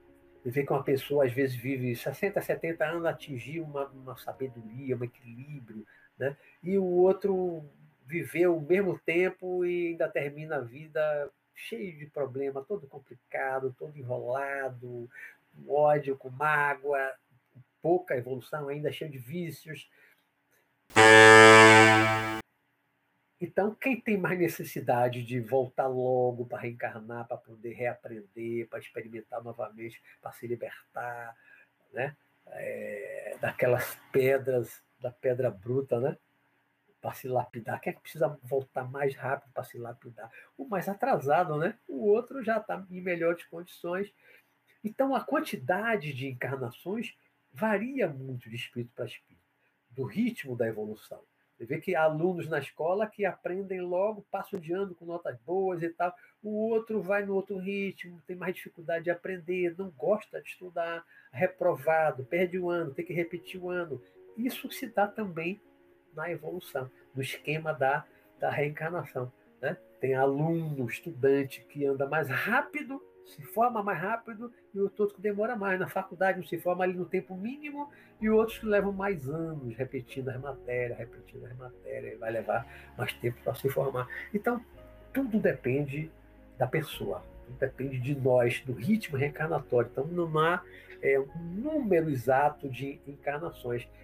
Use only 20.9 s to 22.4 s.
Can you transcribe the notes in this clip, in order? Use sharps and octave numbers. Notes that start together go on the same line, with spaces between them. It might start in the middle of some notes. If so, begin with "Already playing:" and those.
A2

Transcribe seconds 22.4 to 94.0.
Então, quem tem mais necessidade de voltar logo para reencarnar, para poder reaprender, para experimentar novamente, para se libertar, né? É, daquelas pedras, da pedra bruta, né? Para se lapidar. Quem é que precisa voltar mais rápido para se lapidar? O mais atrasado, né? O outro já está em melhores condições. Então, a quantidade de encarnações varia muito de espírito para espírito, do ritmo da evolução. Você vê que há alunos na escola que aprendem logo, passam de ano com notas boas e tal. O outro vai no outro ritmo, tem mais dificuldade de aprender, não gosta de estudar, reprovado, perde o ano, tem que repetir o ano. Isso se dá também na evolução, no esquema da, da reencarnação. Né? Tem aluno, estudante que anda mais rápido se forma mais rápido e outros que demora mais. Na faculdade, um se forma ali no tempo mínimo e outros que levam mais anos repetindo as matérias, repetindo as matérias, vai levar mais tempo para se formar. Então, tudo depende da pessoa, tudo depende de nós, do ritmo reencarnatório. Então, não há é, um número exato de encarnações.